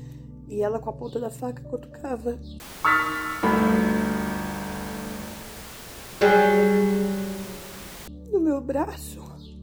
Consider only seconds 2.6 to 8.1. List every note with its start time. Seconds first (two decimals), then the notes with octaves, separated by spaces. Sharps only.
2.85 C#6 E6 F6 A6 B6
3.43 G1 D2 A3 B5
6.21 F#3 G3 G#4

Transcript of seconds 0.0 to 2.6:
E ela com a ponta da faca cutucava